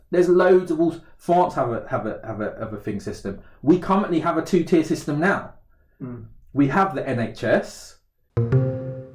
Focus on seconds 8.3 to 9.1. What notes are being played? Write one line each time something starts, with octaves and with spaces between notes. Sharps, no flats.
A#2
C3